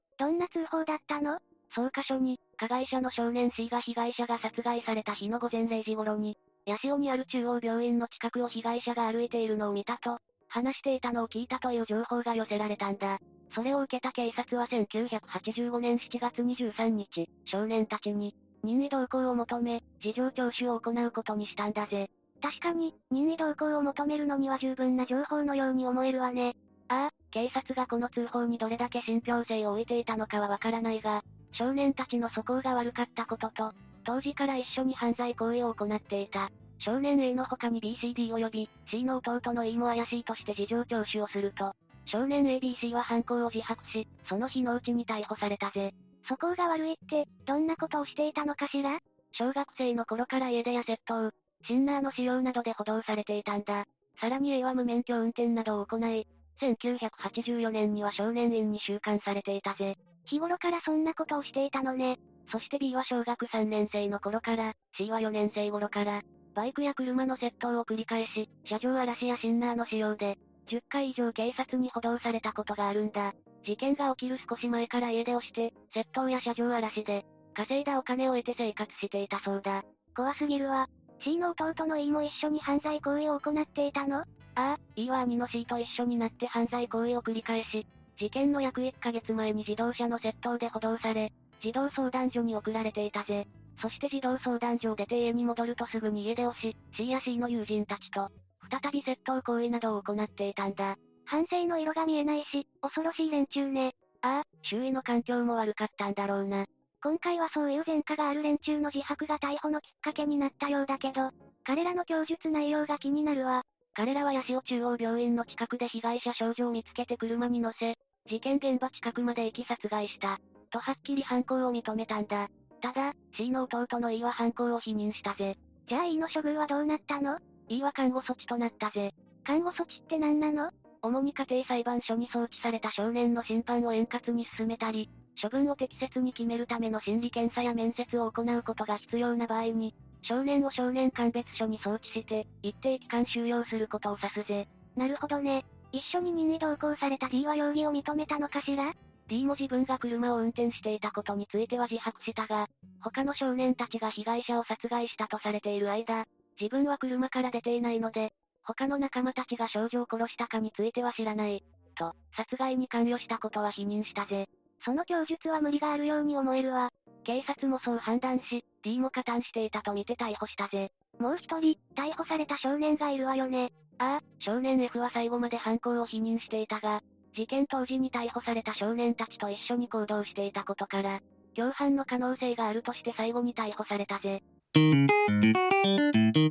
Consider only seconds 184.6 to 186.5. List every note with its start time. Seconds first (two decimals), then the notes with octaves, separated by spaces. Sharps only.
184.76 D#3
184.92 C#3
185.09 G#4
185.28 G#2
185.43 A2
185.55 F#4
185.71 G4
185.84 G3
185.98 D4
186.14 A2
186.36 D#3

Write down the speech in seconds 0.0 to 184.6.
どんな通報だったの？草加署に、加害者の少年 C が被害者が殺害された日の午前0時頃に、八潮にある中央病院の近くを被害者が歩いているのを見たと、話していたのを聞いたという情報が寄せられたんだ。それを受けた警察は1985年7月23日、少年たちに、任意同行を求め、事情聴取を行うことにしたんだぜ。確かに、任意同行を求めるのには十分な情報のように思えるわね。ああ、警察がこの通報にどれだけ信憑性を置いていたのかはわからないが、少年たちの素行が悪かったことと、当時から一緒に犯罪行為を行っていた。少年 A の他に BCD 及び C の弟の E も怪しいとして事情聴取をすると、少年 ABC は犯行を自白し、その日のうちに逮捕されたぜ。素行が悪いって、どんなことをしていたのかしら？小学生の頃から家出や窃盗、シンナーの使用などで補導されていたんだ。さらに A は無免許運転などを行い、1984年には少年院に収監されていたぜ。日頃からそんなことをしていたのね。そして B は小学3年生の頃から、C は4年生頃から、バイクや車の窃盗を繰り返し、車上荒らしやシンナーの使用で、10回以上警察に補導されたことがあるんだ。事件が起きる少し前から家出をして、窃盗や車上荒らしで、稼いだお金を得て生活していたそうだ。怖すぎるわ。C の弟の E も一緒に犯罪行為を行っていたの？あ あ、E は兄の C と一緒になって犯罪行為を繰り返し、事件の約1ヶ月前に自動車の窃盗で補導され、児童相談所に送られていたぜ。そして児童相談所を出て家に戻るとすぐに家出をし、C や C の友人たちと、再び窃盗行為などを行っていたんだ。反省の色が見えないし、恐ろしい連中ね。ああ、周囲の環境も悪かったんだろうな。今回はそういう前科がある連中の自白が逮捕のきっかけになったようだけど、彼らの供述内容が気になるわ。彼らは八潮中央病院の近くで被害者少女を見つけて車に乗せ、事件現場近くまで行き殺害した。とはっきり犯行を認めたんだ。ただ、C の弟の E は犯行を否認したぜ。じゃあ E の処遇はどうなったの ?E は看護措置となったぜ。看護措置って何なの？主に家庭裁判所に送致された少年の審判を円滑に進めたり、処分を適切に決めるための心理検査や面接を行うことが必要な場合に、少年を少年鑑別所に送致して、一定期間収容することを指すぜ。なるほどね。一緒に任意同行された D は容疑を認めたのかしら？D も自分が車を運転していたことについては自白したが、他の少年たちが被害者を殺害したとされている間、自分は車から出ていないので、他の仲間たちが少女を殺したかについては知らない。と、殺害に関与したことは否認したぜ。その供述は無理があるように思えるわ。警察もそう判断し、D も加担していたと見て逮捕したぜ。もう一人、逮捕された少年がいるわよね。ああ、少年 F は最後まで犯行を否認していたが、事件当時に逮捕された少年たちと一緒に行動していたことから、共犯の可能性があるとして最後に逮捕されたぜ。